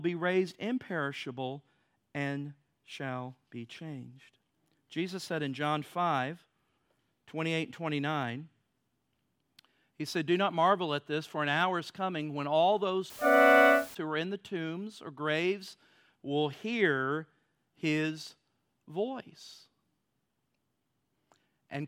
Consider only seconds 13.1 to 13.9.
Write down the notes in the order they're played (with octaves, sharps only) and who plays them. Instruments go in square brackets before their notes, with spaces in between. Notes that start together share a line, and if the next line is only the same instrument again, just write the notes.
[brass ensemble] B3 C#4 D5 E5 F#5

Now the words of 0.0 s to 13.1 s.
be raised imperishable and shall be changed. Jesus said in John 5 28 and 29, He said, Do not marvel at this, for an hour is coming when all those